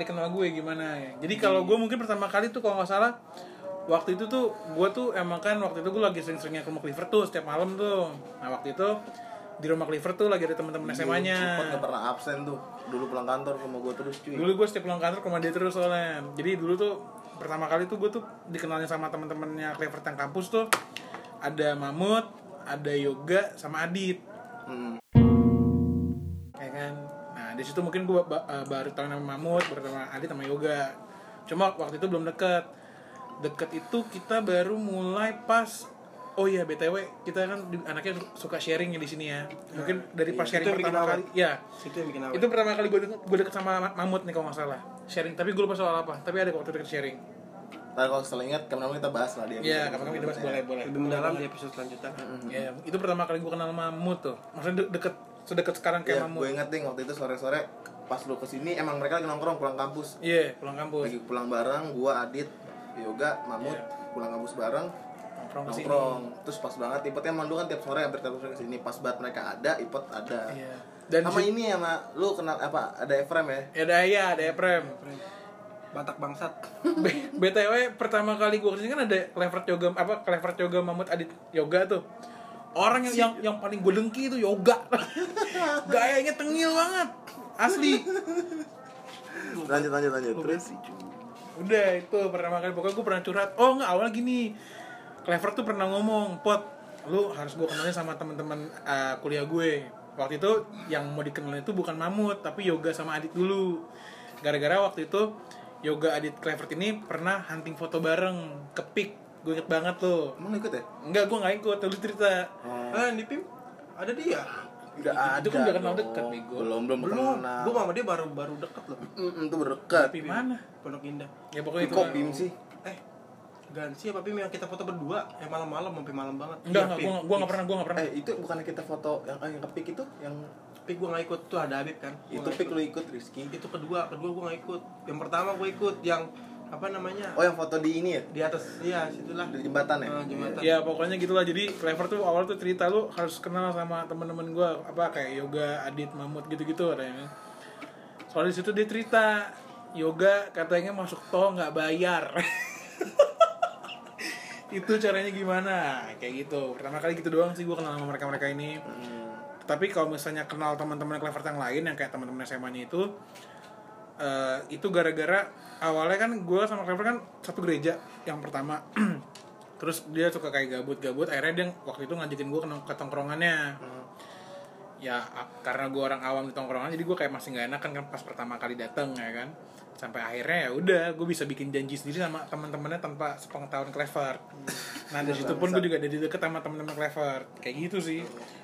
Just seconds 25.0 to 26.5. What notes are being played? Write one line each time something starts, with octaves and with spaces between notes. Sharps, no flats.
F2 B2 D3 A#3